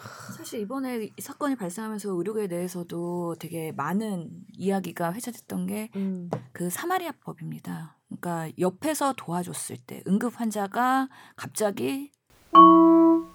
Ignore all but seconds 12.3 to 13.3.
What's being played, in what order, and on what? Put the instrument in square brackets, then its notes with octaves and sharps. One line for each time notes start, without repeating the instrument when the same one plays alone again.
[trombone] E4 [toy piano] C#6